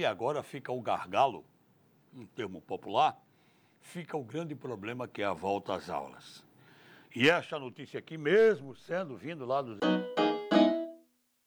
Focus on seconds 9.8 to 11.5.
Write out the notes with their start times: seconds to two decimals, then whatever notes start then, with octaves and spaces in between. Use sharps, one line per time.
9.82 F#3 B3 D#4 B4
10.17 E3 A#3 D#4 G#4
10.51 G#3 B3 D#4 E4